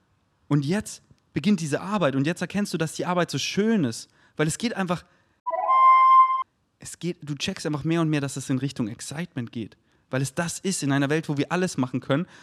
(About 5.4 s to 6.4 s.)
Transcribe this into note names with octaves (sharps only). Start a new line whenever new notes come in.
B5
E5
F#5
G#5
C6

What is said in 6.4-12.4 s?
es geht, du checkst einfach mehr und mehr, dass es in Richtung Excitement geht, weil es das ist in einer Welt, wo wir alles machen können,